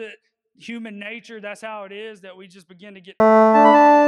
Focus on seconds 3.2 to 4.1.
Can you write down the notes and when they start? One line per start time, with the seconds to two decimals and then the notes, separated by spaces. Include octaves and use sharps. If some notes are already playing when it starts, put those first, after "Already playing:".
Already playing: A3
3.54 D4 A5
3.64 B5
3.73 A5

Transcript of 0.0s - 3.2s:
that human nature, that's how it is, that we just begin to get